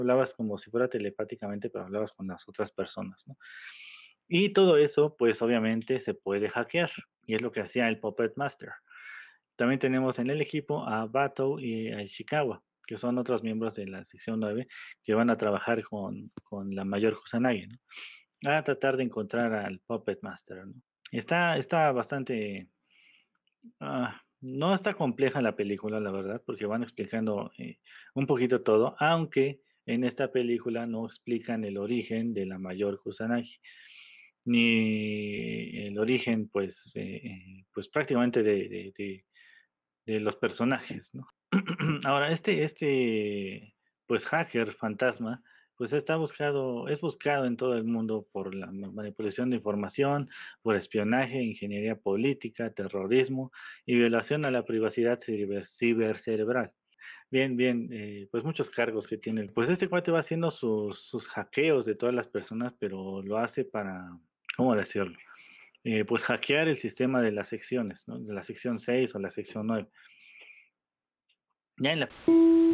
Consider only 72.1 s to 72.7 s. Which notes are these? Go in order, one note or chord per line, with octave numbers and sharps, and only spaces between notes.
E4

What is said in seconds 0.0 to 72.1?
hablabas como si fuera telepáticamente, pero hablabas con las otras personas, ¿no? Y todo eso, pues obviamente se puede hackear, y es lo que hacía el Puppet Master. También tenemos en el equipo a Bato y a Ishikawa que son otros miembros de la sección 9, que van a trabajar con, la mayor Kusanagi, ¿no? A tratar de encontrar al Puppet Master, ¿no? Está, está bastante... Ah, no está compleja la película, la verdad, porque van explicando eh, un poquito todo, aunque en esta película no explican el origen de la mayor Kusanagi, ni el origen, pues, eh, pues prácticamente de, de los personajes, ¿no? Ahora, este, este, pues hacker fantasma, pues está buscado, es buscado en todo el mundo por la manipulación de información, por espionaje, ingeniería política, terrorismo y violación a la privacidad cibercerebral. Bien, bien, eh, pues muchos cargos que tiene. Pues este cuate va haciendo sus, sus hackeos de todas las personas, pero lo hace para, ¿cómo decirlo? Eh, pues hackear el sistema de las secciones, ¿no? De la sección 6 o la sección 9 ya en la